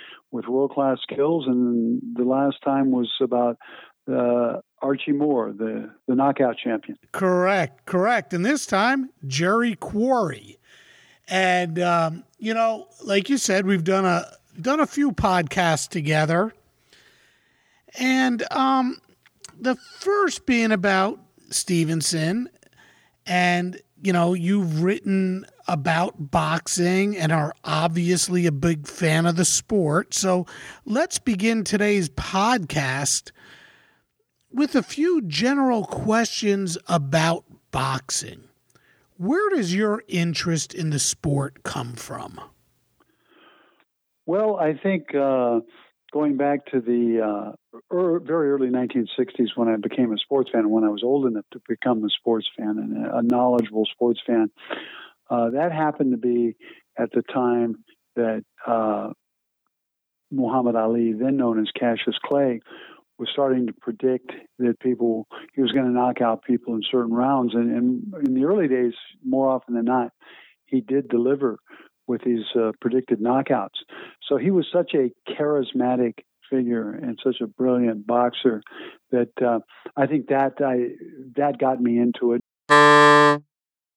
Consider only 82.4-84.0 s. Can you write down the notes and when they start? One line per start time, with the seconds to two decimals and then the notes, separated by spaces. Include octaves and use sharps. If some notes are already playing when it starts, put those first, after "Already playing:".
82.71 D3